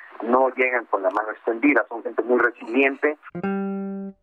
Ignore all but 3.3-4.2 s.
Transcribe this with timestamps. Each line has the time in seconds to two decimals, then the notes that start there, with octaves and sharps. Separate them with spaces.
3.35 F3
3.43 G3